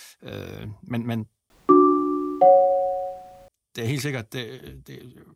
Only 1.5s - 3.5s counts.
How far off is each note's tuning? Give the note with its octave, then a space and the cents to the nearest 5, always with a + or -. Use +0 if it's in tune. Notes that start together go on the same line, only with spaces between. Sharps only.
D4 +0 F#4 -25 D6 +0
C#5 -10 F#5 -10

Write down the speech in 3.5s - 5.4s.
det er helt sikkert, det, det,